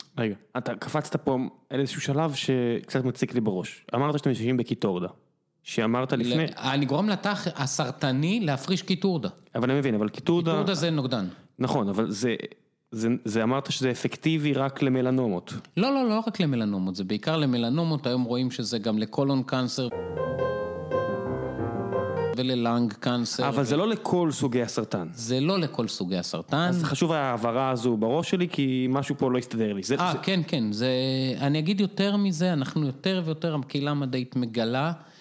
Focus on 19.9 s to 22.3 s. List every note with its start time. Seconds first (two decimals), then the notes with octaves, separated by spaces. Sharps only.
19.91 F2 A#4
20.08 D#3
20.17 C5
20.25 F1
20.39 G#3 C5
20.58 F2
20.75 D#3
20.91 A#2 C5
21.08 G3
21.26 C2
21.42 C4
21.58 A#2
21.75 G3
21.92 G2 C5
22.09 D#3
22.17 A#4